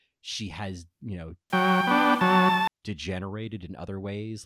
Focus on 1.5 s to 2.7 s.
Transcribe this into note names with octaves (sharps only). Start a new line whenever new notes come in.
F#3 G5
B3 D4
F#3 A5